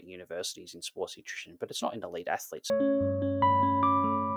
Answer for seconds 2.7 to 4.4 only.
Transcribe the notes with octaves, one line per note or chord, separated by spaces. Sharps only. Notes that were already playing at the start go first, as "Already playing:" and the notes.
Already playing: A3 C#5
C#4
G2
C#4
G2 B5
C#4
C#4 D6
A3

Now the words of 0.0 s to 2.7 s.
universities in sports nutrition, but it's not in elite athletes.